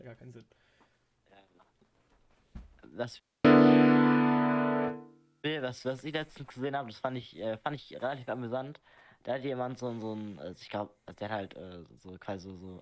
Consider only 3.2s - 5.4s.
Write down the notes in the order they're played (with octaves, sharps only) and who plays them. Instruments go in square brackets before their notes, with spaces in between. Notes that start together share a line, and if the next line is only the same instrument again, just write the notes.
[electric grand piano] D3 B3 D4 E4 A4 A#4